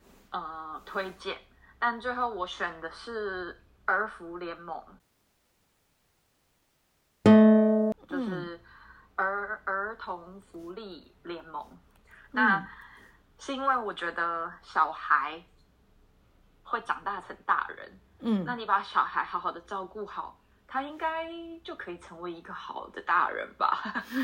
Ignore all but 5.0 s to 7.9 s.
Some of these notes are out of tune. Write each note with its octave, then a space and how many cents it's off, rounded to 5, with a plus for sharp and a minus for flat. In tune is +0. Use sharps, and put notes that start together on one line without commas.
A3 -25 D#5 +0